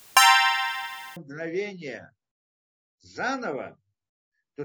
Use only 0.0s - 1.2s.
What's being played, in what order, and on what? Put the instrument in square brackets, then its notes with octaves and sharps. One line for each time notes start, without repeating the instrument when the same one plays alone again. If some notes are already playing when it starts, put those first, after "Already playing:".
[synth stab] G5 A#5 C6 E6 G6 A6